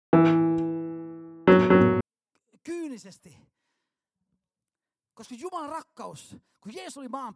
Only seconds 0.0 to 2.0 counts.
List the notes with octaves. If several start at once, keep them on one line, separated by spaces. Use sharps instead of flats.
E3
F#3
F#3